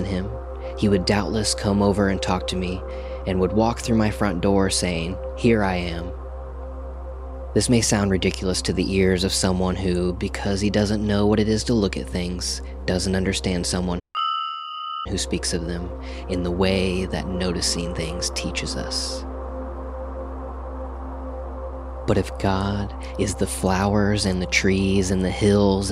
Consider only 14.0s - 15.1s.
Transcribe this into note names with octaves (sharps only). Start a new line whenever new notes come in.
D#6 E6 F#7